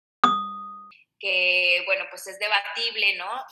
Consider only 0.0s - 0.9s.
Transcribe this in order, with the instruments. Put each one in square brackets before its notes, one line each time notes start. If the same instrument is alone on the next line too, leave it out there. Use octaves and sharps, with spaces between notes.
[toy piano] D#6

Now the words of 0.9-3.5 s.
que bueno, pues es debatible, ¿no?